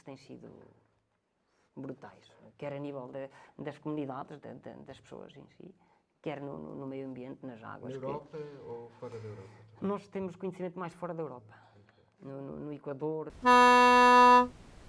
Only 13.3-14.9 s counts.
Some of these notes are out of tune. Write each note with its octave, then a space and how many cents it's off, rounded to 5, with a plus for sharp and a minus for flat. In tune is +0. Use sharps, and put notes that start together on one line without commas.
B3 +0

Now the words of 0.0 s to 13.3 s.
têm sido brutais, quer a nível de, das comunidades, de, de, das pessoas em si, quer no, no, meio ambiente, nas águas. Na Europa que... ou fora da Europa? Nós temos conhecimento mais fora da Europa. No, no, no Equador,